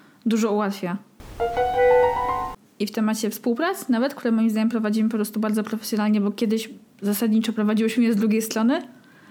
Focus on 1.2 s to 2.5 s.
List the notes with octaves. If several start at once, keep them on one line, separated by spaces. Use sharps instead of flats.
A#4 F5
B4 F#5
B4 G5
A5
A#5
B5
C6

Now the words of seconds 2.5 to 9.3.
I w temacie współprac, nawet, które moim zdaniem prowadzimy po prostu bardzo profesjonalnie, bo kiedyś zasadniczo prowadziłyśmy je z drugiej strony.